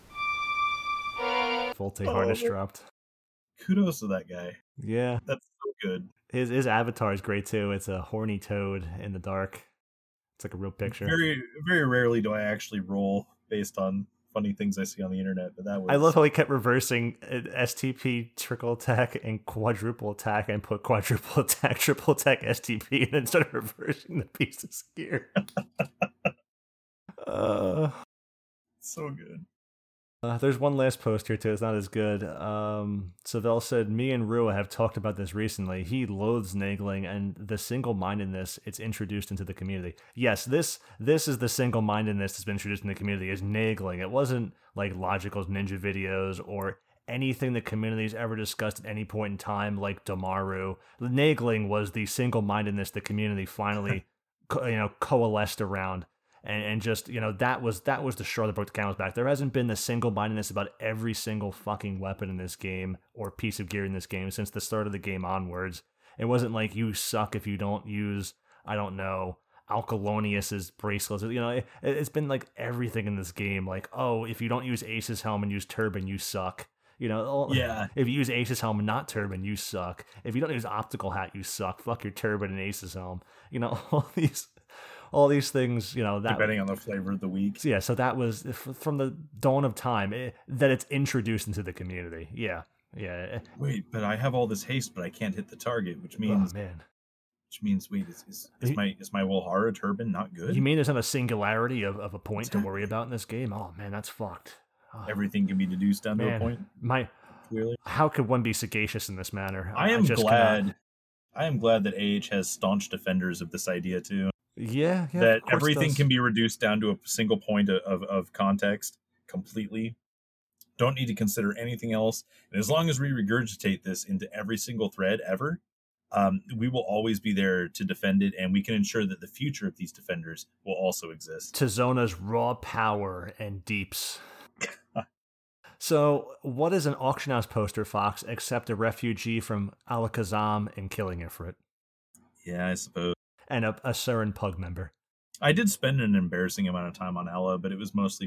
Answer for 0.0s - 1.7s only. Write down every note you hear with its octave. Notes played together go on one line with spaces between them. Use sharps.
D6
B3 A#4 C#5 F5 F6 D7